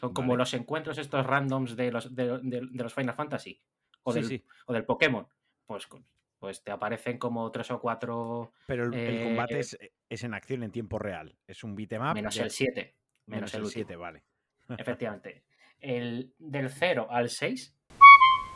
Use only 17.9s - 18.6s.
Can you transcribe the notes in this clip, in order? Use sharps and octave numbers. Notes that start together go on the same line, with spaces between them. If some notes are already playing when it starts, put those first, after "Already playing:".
C#6
C6